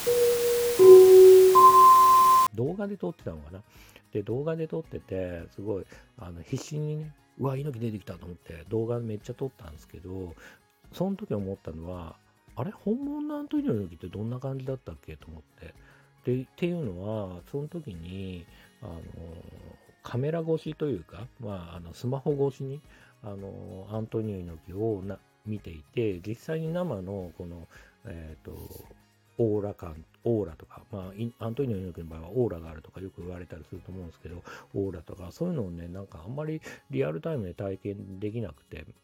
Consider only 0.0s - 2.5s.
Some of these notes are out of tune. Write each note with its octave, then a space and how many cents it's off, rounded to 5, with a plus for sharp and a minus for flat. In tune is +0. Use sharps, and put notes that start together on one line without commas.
A#4 +45
F#4 +20
C6 -10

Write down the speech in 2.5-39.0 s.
動画で撮ってたのかな。で、動画で撮ってて、すごい、あの、必死にね、うわ、猪木出てきたと思って動画めっちゃ撮ったんですけど、その時思ったのは、あれ本物のアントニオ猪木ってどんな感じだったっけと思って。で、っていうのは、その時に、あの、カメラ越しというか、まあ、あの、スマホ越しに、あの、アントニオ猪木をな見ていて、実際に生の、この、えっ、ー、と、オーラ感、オーラとか、まあ、アントニオ猪木の場合はオーラがあるとかよく言われたりすると思うんですけど、オーラとか、そういうのをね、なんかあんまりリアルタイムで体験できなくて、